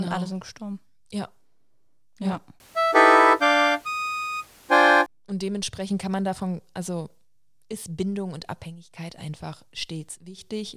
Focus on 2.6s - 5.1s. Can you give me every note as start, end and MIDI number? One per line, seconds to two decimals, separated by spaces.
2.76 2.91 76
2.94 3.33 63
2.94 3.33 64
2.94 3.33 67
2.94 3.33 69
2.94 3.33 71
2.94 3.33 76
3.41 3.74 62
3.41 3.74 77
3.41 3.74 86
3.41 3.74 91
3.86 4.40 87
4.71 5.01 62
4.71 5.01 65
4.71 5.01 72
4.71 5.01 79
4.71 5.01 80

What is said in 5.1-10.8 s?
Und dementsprechend kann man davon, also ist Bindung und Abhängigkeit einfach stets wichtig.